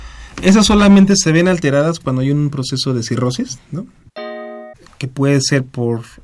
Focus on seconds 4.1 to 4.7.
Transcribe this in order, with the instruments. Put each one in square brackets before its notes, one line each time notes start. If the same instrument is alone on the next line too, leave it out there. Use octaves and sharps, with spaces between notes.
[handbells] A#3 F4 G#4 D#5 F#5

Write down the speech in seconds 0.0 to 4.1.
esas solamente se ven alteradas cuando hay un proceso de cirrosis, ¿no?